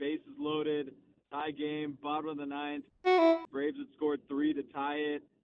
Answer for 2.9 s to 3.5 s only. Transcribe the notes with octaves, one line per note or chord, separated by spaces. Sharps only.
F#4
E4